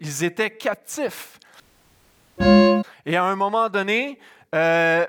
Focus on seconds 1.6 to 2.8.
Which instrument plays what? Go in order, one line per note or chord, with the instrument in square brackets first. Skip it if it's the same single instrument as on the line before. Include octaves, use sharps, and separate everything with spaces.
[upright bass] G#3 [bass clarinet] F4 [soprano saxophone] C#5